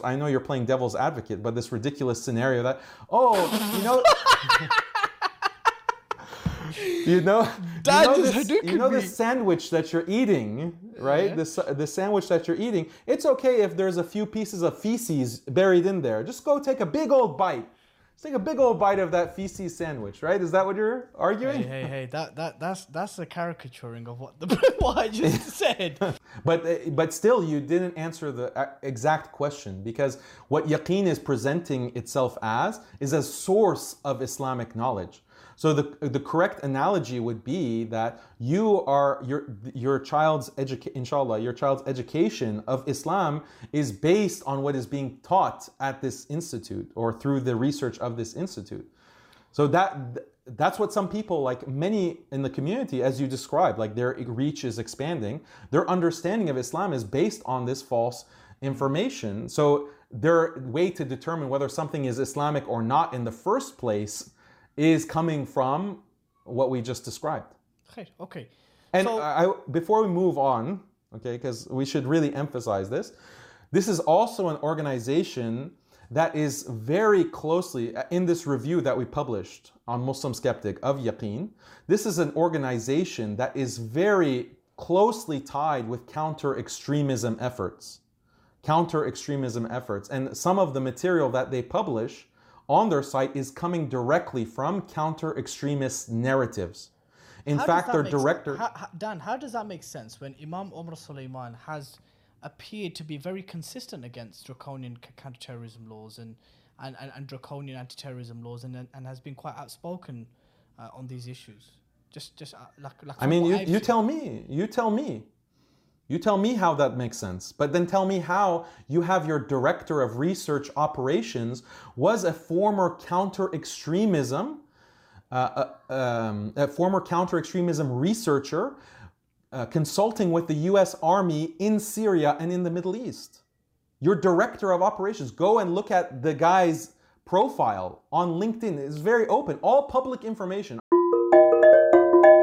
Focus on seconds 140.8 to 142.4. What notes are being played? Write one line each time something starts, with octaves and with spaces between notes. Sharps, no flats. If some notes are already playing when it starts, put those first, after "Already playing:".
F4
A#4
F4 D#5 G5
A#4
D#5
C#5
F4 C#5 F5
F4
D#5 G5